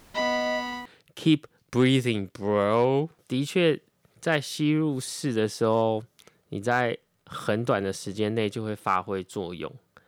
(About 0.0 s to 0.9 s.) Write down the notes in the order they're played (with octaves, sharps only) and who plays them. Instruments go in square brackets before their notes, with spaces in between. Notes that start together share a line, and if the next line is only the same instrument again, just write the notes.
[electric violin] B3 B5 [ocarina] D#5